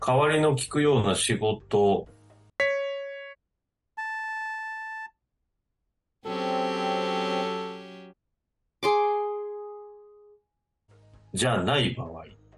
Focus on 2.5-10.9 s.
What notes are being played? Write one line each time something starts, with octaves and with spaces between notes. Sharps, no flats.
C#5 B6
A5
F#3 C4 C#4 G4 A4
G#4 C6 D6